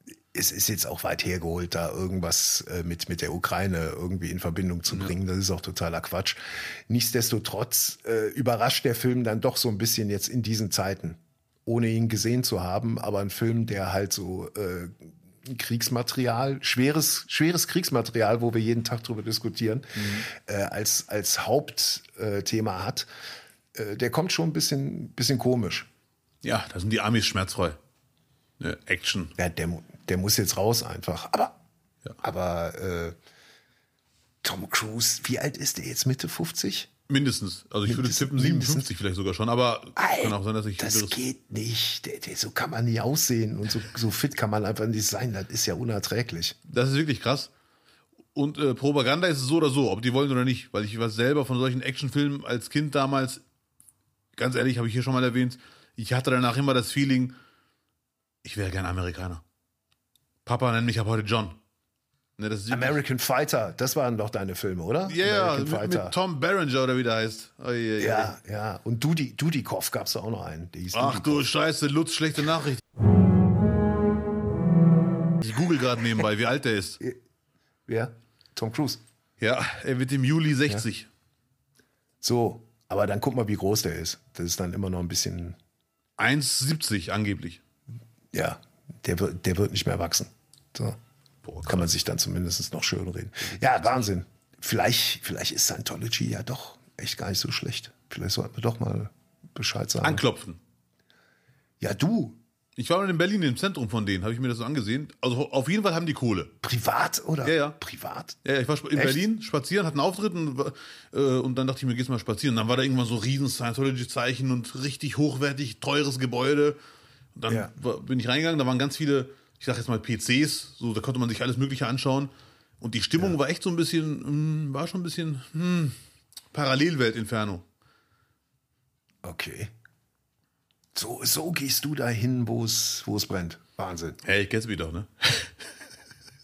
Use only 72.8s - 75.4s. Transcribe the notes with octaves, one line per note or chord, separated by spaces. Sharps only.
E2 G2 A#2 E3 F#3 G#3
D#2 G#3
C3 E3 F#3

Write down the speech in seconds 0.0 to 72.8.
es ist jetzt auch weit hergeholt, da irgendwas äh, mit, mit der Ukraine irgendwie in Verbindung zu bringen. Das ist auch totaler Quatsch. Nichtsdestotrotz äh, überrascht der Film dann doch so ein bisschen jetzt in diesen Zeiten, ohne ihn gesehen zu haben, aber ein Film, der halt so äh, Kriegsmaterial, schweres, schweres Kriegsmaterial, wo wir jeden Tag drüber diskutieren, äh, als, als Hauptthema hat, äh, der kommt schon ein bisschen, bisschen komisch. Ja, da sind die Amis schmerzfrei. Ne, Action. Ja, der, mu- der muss jetzt raus einfach. Aber, Ja. aber äh, Tom Cruise, wie alt ist der jetzt? Mitte 50? Mindestens. Also ich würde Mindestens- tippen 57 vielleicht sogar schon, aber kann auch sein, dass ich das geht nicht. Der, der, so kann man nie aussehen und so, so fit kann man einfach nicht sein. Das ist ja unerträglich. Das ist wirklich krass. Und äh, Propaganda ist es so oder so, ob die wollen oder nicht, weil ich war selber von solchen Actionfilmen als Kind damals, ganz ehrlich, habe ich hier schon mal erwähnt, ich hatte danach immer das Feeling, ich wäre gern Amerikaner. Papa nennt mich ab heute John. Ne, das ist American Fighter, das waren doch deine Filme, oder? ja, ja, American mit, mit Tom Berenger oder wie der heißt. Oh, je, je. Ja, ja. Und Dudi, Dudikoff gab es auch noch einen. Ach Dudikoff. du Scheiße, Lutz, schlechte Nachricht.